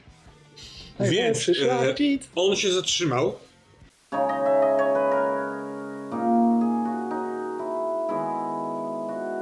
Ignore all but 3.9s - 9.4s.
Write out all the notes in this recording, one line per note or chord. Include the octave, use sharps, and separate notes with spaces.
C#3 G#3 D#4 C#5
D#5
E5
D#5
C#5
B4
A#4
A#2 A#3 D#4
G#4
F#4
D#4
E4
D#3 G#3 B3 E4
F#4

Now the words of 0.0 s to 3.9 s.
Więc e, on się zatrzymał